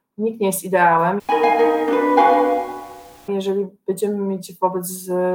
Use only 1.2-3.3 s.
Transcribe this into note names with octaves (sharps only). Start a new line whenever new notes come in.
D#4 A#4 G#5 B5
F5 G#5
D#4 A#4
D4 F#4 B4
D4 F#4 B4 F5 G#5